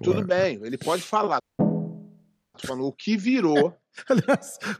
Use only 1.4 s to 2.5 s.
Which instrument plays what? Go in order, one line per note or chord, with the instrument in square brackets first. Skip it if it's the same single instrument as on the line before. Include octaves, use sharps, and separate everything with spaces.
[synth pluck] C#3 E3 G#3 B3 D4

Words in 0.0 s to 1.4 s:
tudo é. bem. Ele pode falar.